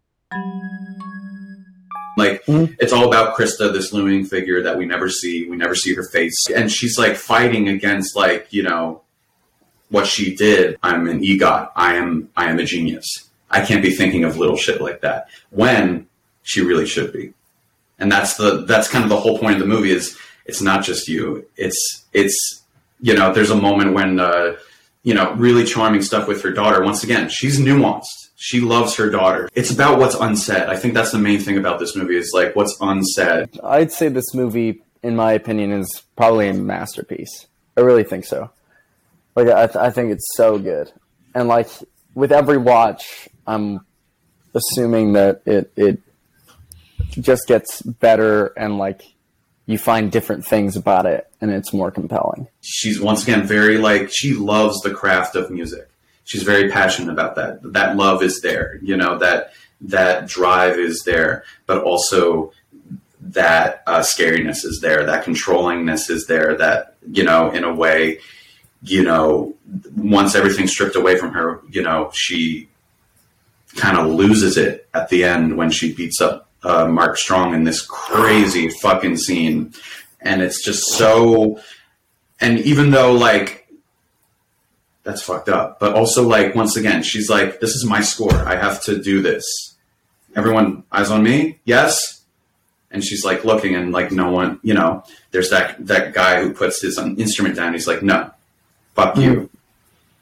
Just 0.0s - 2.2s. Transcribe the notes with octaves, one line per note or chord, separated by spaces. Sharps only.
F#3 G3 B5 G#6
C#6
G#5 D6